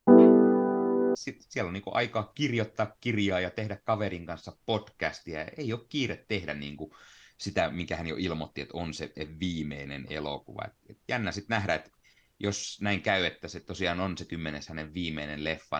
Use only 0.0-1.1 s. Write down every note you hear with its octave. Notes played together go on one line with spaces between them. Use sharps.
G3 B3 E4 A4